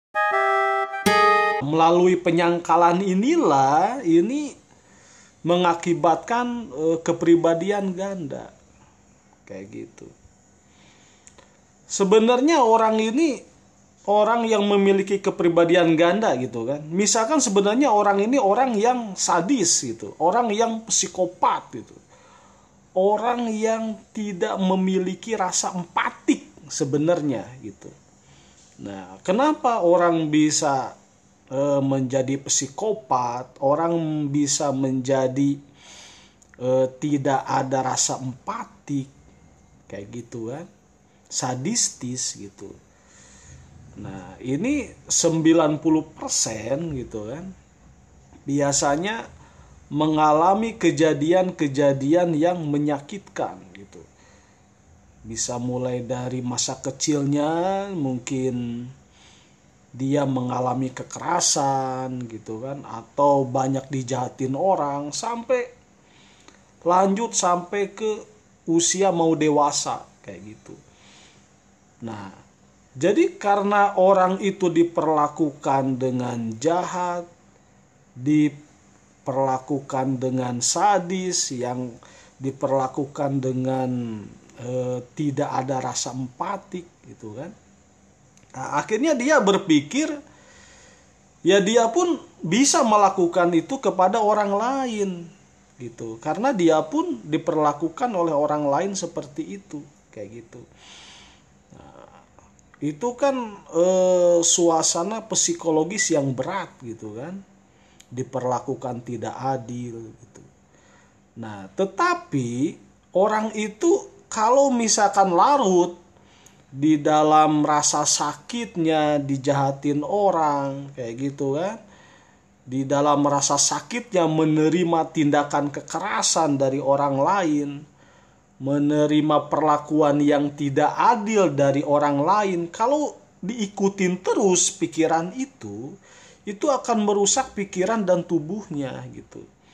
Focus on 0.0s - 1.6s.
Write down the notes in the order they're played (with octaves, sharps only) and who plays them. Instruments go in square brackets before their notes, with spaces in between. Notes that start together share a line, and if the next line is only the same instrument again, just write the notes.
[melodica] D#5 G#5
G4 E5
G5
[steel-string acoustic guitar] G#4 A4 [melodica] D#5 D#6